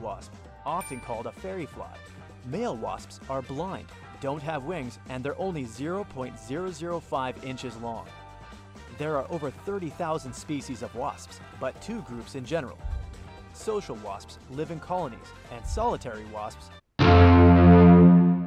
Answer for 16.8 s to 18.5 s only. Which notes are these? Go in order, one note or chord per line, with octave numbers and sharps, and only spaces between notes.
B1 F2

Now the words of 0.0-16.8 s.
wasp, often called a fairy fly. Male wasps are blind, don't have wings, and they're only 0.005 inches long. There are over 30,000 species of wasps, but two groups in general. Social wasps live in colonies, and solitary wasps